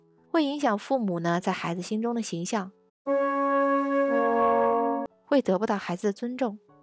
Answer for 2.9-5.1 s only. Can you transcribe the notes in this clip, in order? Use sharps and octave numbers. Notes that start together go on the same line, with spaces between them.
C#4 C#5
A#3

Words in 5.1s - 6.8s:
会得不到孩子的尊重，